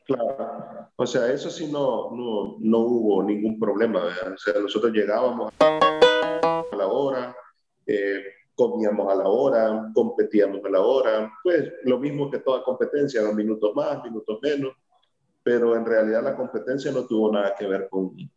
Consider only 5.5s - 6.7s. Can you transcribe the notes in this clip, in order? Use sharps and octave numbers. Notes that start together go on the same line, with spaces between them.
D#3 D#5
D#3 C#5
D#4 B4
E3
E3